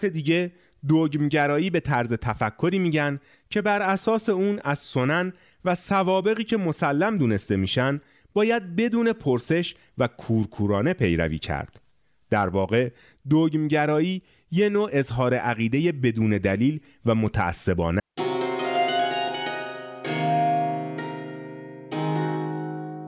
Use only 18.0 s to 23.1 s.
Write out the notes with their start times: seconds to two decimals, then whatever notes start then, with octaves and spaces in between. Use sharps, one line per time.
18.17 C3 F#3 C4
18.41 C5
18.59 D#5
18.65 F5
18.75 F5
18.88 F#5
18.99 G#5
19.11 A#5
19.27 G#5
19.34 F#5
19.46 D#5
20.04 C3 D#3 A#3 C#5
20.98 A#4
21.91 D#3 G#3 C4
22.15 F#4